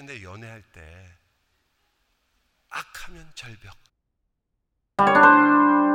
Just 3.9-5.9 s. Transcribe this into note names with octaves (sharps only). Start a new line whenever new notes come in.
G3
C#5
D4
C5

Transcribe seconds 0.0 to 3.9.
내 연애할 때 악하면 절벽,